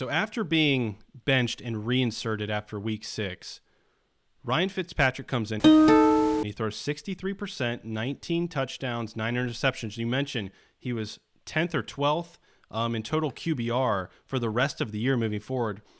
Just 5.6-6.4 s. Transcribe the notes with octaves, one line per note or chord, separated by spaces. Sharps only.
D#4
A4